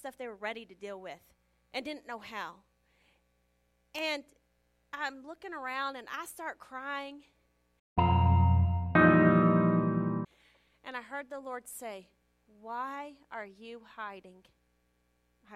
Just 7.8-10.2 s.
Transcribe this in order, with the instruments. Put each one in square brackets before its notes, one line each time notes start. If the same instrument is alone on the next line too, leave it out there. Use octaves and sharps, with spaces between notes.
[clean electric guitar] B1 F5 A#5 [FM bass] F2
[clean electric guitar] A#2 E3 G3 [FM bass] F3 [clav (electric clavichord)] D#4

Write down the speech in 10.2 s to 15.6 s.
And I heard the Lord say, Why are you hiding? I